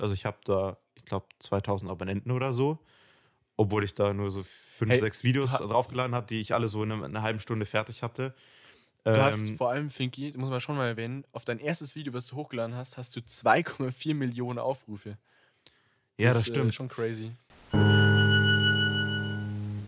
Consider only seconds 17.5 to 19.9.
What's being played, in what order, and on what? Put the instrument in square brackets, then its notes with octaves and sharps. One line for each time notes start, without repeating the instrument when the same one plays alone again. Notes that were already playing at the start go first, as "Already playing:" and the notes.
[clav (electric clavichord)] G#2 [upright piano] D3 G3 [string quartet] F#6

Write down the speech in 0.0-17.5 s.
Also ich habe da, ich glaube, 2000 Abonnenten oder so. Obwohl ich da nur so fünf, Hey, sechs Videos ha- draufgeladen habe, die ich alle so in einer, einer halben Stunde fertig hatte. Du hast Ähm, vor allem, Finky, das muss man schon mal erwähnen, auf dein erstes Video, was du hochgeladen hast, hast du 2,4 Millionen Aufrufe. ja, das ist, stimmt. Äh, schon crazy.